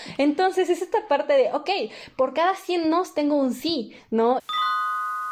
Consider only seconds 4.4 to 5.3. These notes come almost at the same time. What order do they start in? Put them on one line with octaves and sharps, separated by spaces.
D#6 B6 C6 F#6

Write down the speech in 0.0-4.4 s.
Entonces es esta parte de, ok, por cada 100 nos tengo un sí, ¿no?